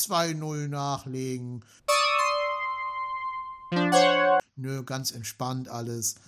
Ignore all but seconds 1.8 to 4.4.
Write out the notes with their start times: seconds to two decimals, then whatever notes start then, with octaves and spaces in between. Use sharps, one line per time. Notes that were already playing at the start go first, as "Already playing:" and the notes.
1.88 D5 C#6 D#6 E6
2.18 C6
3.72 F3 D4
3.92 C5 C#5 F#5